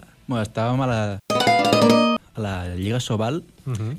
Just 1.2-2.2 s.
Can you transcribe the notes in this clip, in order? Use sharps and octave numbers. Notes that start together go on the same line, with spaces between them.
D#5
B3 F#5
F5
D4
F5
D#5
A#3 D5
D#5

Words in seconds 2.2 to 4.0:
a la Lliga Sobal, uh -huh.